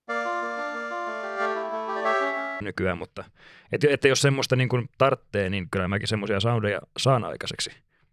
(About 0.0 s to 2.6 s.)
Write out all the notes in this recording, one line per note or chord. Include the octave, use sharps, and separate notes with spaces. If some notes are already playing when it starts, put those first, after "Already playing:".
A#3 D5 F5
F4
A#3
D4
A#3
F4
A3
G4
A3
E4
A3
G4
D5
G4 C#5 E5
C#4
C#4